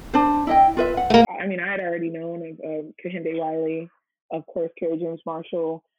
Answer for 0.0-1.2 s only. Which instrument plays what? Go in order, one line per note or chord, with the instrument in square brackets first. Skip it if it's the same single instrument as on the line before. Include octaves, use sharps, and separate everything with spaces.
[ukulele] D4 C5
E4 D#5 G5
F4 B4 E5
F#5
[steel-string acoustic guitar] A3 A#3